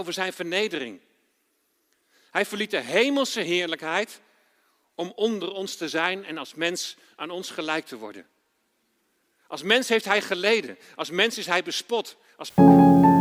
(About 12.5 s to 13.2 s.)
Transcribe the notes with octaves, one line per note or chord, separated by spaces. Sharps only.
F#2 C#3 F3 A3 C#4 G#5
G5
G#5
A5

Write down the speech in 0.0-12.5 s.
over zijn vernedering. Hij verliet de hemelse heerlijkheid om onder ons te zijn en als mens aan ons gelijk te worden. Als mens heeft hij geleden, als mens is hij bespot, als